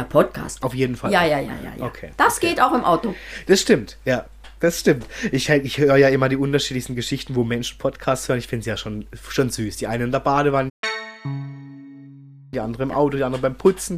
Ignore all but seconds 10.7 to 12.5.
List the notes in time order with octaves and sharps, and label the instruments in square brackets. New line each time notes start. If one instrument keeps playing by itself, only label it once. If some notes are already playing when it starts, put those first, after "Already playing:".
[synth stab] A3 A#6 C#7
[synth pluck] C#3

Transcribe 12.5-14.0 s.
die andere im Auto, die andere beim Putzen,